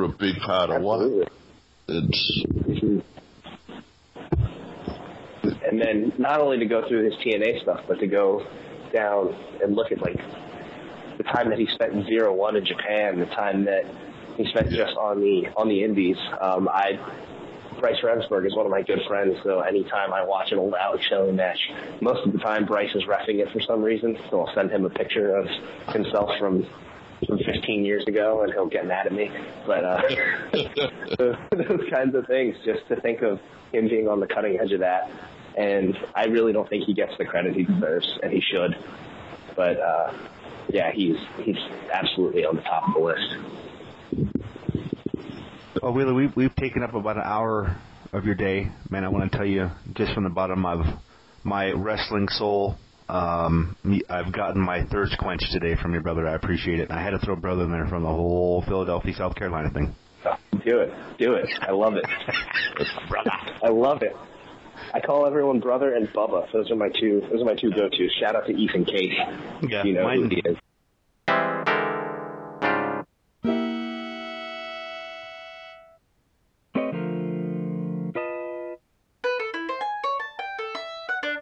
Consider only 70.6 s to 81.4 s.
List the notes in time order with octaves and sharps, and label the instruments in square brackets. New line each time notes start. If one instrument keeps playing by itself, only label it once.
[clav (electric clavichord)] E3 G3 G#3 C4 G#4 E5
D3 E3 G#3 G4 A4 A#4
G#2 C#3 G3 D4 F4 G4
[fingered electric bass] A#3 [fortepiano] E4 G4 A#4 [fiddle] E5 F#5
[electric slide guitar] A3 C4 G4 B4 C#5 D#5
D3 F3 A3 F4 A#4
F4 B4 D#5 A5
[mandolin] B4
A4
E4
C5
G#5
C#5
A5
G5
A4
E5
F#5
D4